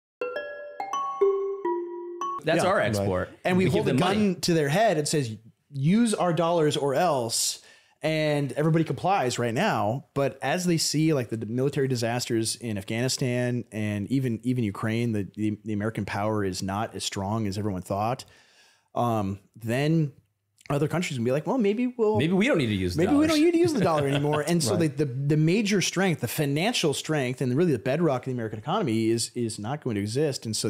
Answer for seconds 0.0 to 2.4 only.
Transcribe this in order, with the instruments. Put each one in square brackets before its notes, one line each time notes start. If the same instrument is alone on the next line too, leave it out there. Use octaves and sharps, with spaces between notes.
[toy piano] B4
D5
G5
C#6
G4
F4
C#6